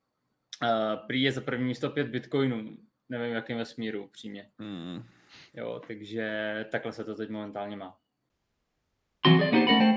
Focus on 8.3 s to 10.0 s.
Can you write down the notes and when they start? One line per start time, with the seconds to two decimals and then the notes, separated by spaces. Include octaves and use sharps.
9.25 E3 F#3 C4 F#4 C6
9.39 G#4 D5
9.52 A#3 B3 D#4 F#4 G4 C5
9.67 A3 C#4 A#4 F#5 B5
9.80 A3 C5 G5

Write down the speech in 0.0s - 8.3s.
Uh, prý je za první místo pět bitcoinů, nevím v jakém vesmíru přímě. Mm. Jo, takže takhle se to teď momentálně má.